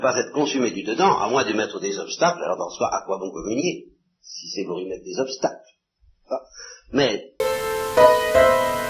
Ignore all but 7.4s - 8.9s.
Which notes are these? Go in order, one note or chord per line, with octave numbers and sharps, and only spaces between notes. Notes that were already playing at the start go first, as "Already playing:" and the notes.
Already playing: A4 C5
B4 D#5
C5 E5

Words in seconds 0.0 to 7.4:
pas être consumé du dedans, à moins de mettre des obstacles, alors dans ce cas, à quoi bon communier Si c'est pour y mettre des obstacles? Mais